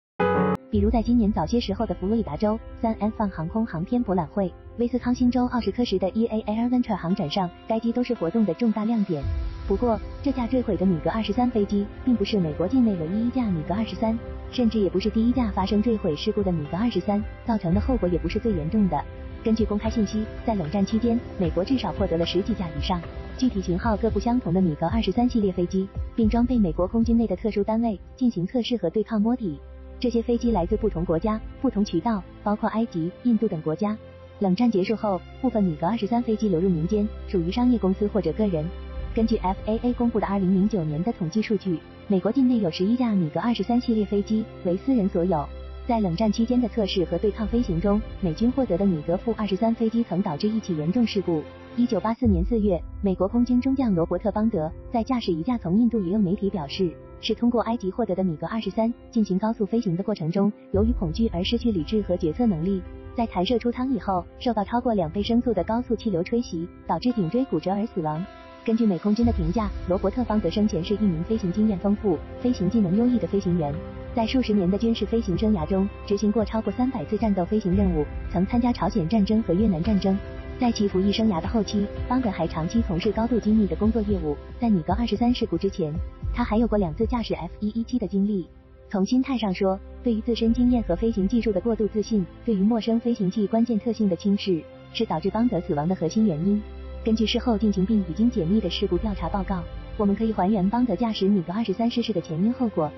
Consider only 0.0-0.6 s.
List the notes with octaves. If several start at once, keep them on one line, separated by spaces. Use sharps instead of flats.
F#2 G#4 B4
D3 F#3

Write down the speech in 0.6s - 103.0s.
比如在今年早些时候的佛罗里达州三 F 航空航天博览会、威斯康星州奥什科什的 EA Air Venture 航展上，该机都是活动的重大亮点。不过，这架坠毁的米格二十三飞机，并不是美国境内唯一一架米格二十三。甚至也不是第一架发生坠毁事故的米格二十三，造成的后果也不是最严重的。根据公开信息，在冷战期间，美国至少获得了十几架以上、具体型号各不相同的米格二十三系列飞机，并装备美国空军内的特殊单位进行测试和对抗摸底。这些飞机来自不同国家、不同渠道，包括埃及、印度等国家。冷战结束后，部分米格二十三飞机流入民间，属于商业公司或者个人。根据 FAA 公布的二零零九年的统计数据。美国境内有十一架米格二十三系列飞机为私人所有。在冷战期间的测试和对抗飞行中，美军获得的米格负二十三飞机曾导致一起严重事故。一九八四年四月，美国空军中将罗伯特邦德在驾驶一架从印度引用媒体表示是通过埃及获得的米格二十三进行高速飞行的过程中，由于恐惧而失去理智和决策能力，在弹射出舱以后，受到超过两倍声速的高速气流吹袭，导致颈椎骨折而死亡。根据美空军的评价，罗伯特·方德生前是一名飞行经验丰富、飞行技能优异的飞行员，在数十年的军事飞行生涯中，执行过超过三百次战斗飞行任务，曾参加朝鲜战争和越南战争。在其服役生涯的后期，方德还长期从事高度机密的工作业务。在米格二十三事故之前，他还有过两次驾驶 F 一一七的经历。从心态上说，对于自身经验和飞行技术的过度自信，对于陌生飞行器关键特性的轻视，是导致邦德死亡的核心原因。根据事后进行并已经解密的事故调查报告，我们可以还原邦德驾驶米格二十三失事的前因后果。